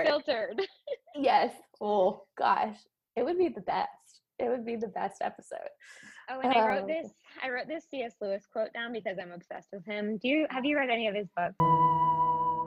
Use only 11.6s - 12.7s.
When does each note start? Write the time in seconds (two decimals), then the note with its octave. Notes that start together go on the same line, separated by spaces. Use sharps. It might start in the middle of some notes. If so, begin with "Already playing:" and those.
Already playing: D#3 E3 B5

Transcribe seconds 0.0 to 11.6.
unfiltered. Yes. Oh gosh, it would be the best. It would be the best episode. Oh, and I Oh. wrote um, this. I wrote this C.S. Lewis quote down because I'm obsessed with him. Do you have you read any of his books?